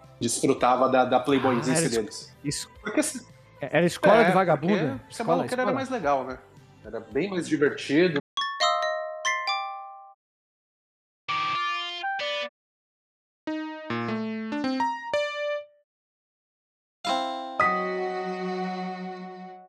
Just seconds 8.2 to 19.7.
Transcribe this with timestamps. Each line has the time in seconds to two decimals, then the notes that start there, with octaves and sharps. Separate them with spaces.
8.37 C#6 A6
8.60 D#5 F5 C6 D#6 E6
8.82 D#5
9.25 C6 A6 B6 C7
9.47 G5 D6
11.29 D#3 F3 D6
11.55 F4
12.03 G5
12.20 B3 D5
13.47 D#4
13.90 A#2
14.08 A3
14.52 D4
14.64 C4
14.80 A#5
15.14 D5
17.05 C4 E4 F5
17.60 F#3 F#4 D#5 D#6 B6